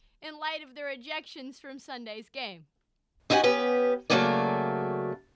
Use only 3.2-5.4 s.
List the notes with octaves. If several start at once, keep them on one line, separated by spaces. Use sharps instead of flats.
D#4 E4 F#4 G4 F#5 G#5
B3 C#4 G4 B4
C#3 E3 F#3 A3 A#3 D5